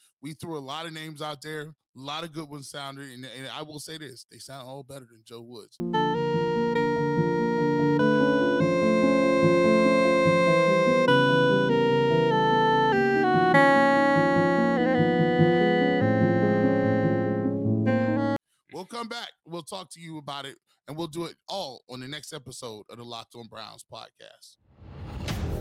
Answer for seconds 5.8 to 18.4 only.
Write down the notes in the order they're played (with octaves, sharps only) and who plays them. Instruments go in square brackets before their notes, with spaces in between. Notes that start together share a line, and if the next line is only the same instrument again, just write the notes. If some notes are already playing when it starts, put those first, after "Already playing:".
Already playing: [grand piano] F3 A#3
[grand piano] D3 [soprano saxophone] A4
[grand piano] D3 [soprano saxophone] A#4
[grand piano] F3
A#3
[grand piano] D3 [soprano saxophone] A#4
[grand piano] D3
F3
A#3
D3
D3
[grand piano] A3 [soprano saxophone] B4
[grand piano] C#4
F4
[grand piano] F3 [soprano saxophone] C5
[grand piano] A3
C#4
F4
F3
A3
C#4
F4
F3
E3
G3
B3
[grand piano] C#3 [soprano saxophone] B4
[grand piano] E3
G3
[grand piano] B3 [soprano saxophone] A#4
[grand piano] C#3
E3
[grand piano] G3 [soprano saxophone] A4
[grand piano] B3
C#3
[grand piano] A#3 [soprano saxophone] G4
[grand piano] D#4
[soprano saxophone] F#4
[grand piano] F3
[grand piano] F3 [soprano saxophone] C#4
[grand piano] A#3
D#4
F3
F3
A#3
[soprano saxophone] B3 [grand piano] D#4
[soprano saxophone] C4
[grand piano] F3 [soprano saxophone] B3
[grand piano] F3
F3
G#3
C#4
[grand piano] A2 [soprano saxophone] C4
[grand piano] F3
G#3
C#4
A2
F3
G#3
C#4
A2
[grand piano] A#3 [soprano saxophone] C4
[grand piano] D#4
[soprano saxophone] C#4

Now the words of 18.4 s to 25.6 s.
Mm-hmm. We'll come back. We'll talk to you about it, and we'll do it all on the next episode of the Locked On Browns podcast.